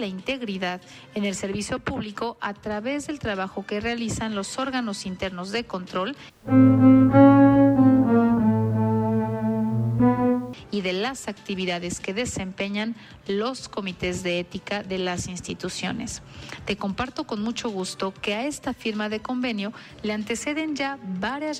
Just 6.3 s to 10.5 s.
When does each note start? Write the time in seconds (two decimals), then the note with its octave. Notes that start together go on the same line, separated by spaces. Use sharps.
6.45 A2 C4
6.78 C4
7.10 A#2 C#4
7.75 A2 C4
8.07 A#3
8.39 A2 A3
8.72 A3
9.04 A#2
9.68 A#2
10.01 B3